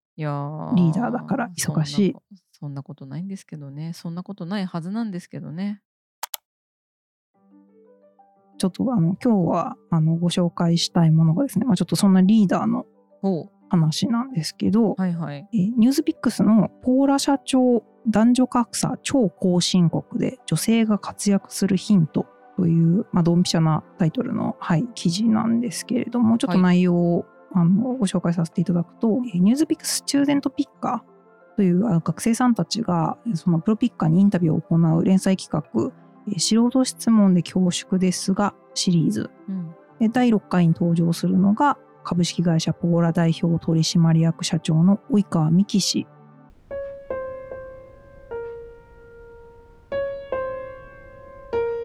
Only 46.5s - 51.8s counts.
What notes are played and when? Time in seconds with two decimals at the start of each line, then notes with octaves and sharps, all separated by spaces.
46.71 C#5
47.10 C5
47.51 C5
48.31 A#4
49.92 C#5
50.32 C5
51.53 A#4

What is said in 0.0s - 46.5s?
いやリーダーだから忙しいそんなことないんですけどねそんなことないはずなんですけどねちょっとあの今日はあのご紹介したいものがですね、まあ、ちょっとそんなリーダーの話なんですけど、はいはい。えニュースピックスのポーラ社長男女格差超高深刻で女性が活躍するヒントという、まあ、ドンピシャなタイトルの、はい、記事なんですけれどもちょっと内容を、はい、あのご紹介させていただくと、ニュースピックススチューデントピッカーという学生さんたちがそのプロピッカーにインタビューを行う連載企画素人質問で恐縮ですがシリーズ、うん、第6回に登場するのが株式会社ポーラ代表取締役社長の及川美希氏。